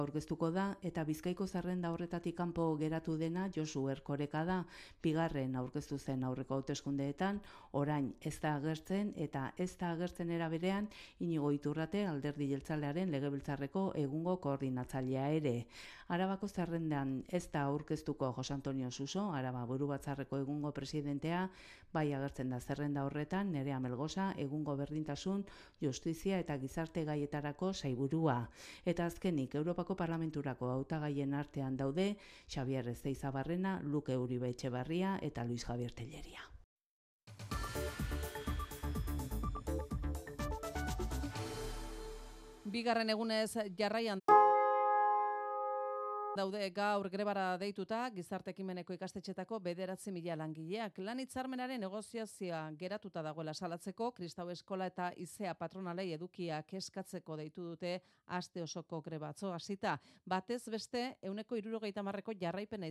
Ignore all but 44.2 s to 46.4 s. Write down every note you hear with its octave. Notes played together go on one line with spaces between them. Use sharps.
G#4 C5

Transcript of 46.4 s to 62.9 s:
daude gaur grebara deituta gizarte ekimeneko ikastetxetako bederatzi mila langileak. Lan hitzarmenaren negoziazioa geratuta dagoela salatzeko, Kristau Eskola eta Izea patronalei edukiak eskatzeko deitu dute aste osoko grebatzo hasita. Batez beste, euneko irurogeita marreko jarraipena